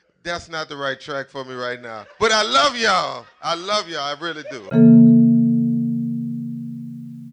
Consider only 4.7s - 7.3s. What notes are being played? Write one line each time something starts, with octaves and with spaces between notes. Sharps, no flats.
C#3 E3 A#3 A4